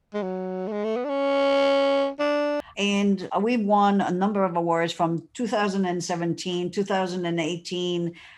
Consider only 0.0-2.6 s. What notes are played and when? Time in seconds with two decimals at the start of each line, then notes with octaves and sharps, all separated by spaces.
0.14 G#3
0.23 F#3
0.68 A3
0.72 G#3
0.84 A3
0.96 B3
1.05 D4
1.09 C#4
2.19 D4